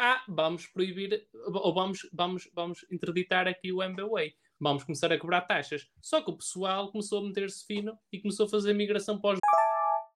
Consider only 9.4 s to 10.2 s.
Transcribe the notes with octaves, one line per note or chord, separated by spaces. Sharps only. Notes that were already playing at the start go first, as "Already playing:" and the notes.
E5 G#5 A5 D6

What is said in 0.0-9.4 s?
Ah, vamos proibir, ou vamos, vamos, vamos interditar aqui o MBWay. Vamos começar a cobrar taxas. Só que o pessoal começou a meter-se fino e começou a fazer migração para os